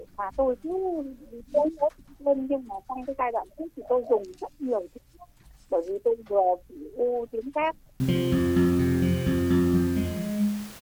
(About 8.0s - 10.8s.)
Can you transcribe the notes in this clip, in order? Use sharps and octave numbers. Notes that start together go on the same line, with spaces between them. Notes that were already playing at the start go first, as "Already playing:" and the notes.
Already playing: C3
F3
F2
F2
C3
F3
F2
F2
F3
G#3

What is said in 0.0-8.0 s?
mà tôi cứ muốn tốt lên nhưng mà trong cái giai đoạn trước thì tôi dùng rất nhiều thuốc bởi vì tôi vừa bị u tuyến giáp